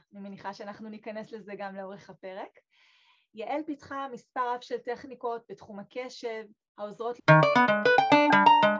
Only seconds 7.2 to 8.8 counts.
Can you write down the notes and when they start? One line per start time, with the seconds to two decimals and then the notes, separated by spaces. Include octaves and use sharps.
7.28 D#3
7.43 D5
7.55 B3
7.68 G#3
7.85 B4
7.98 G5
8.12 D4
8.32 G3
8.46 A#5
8.63 G#3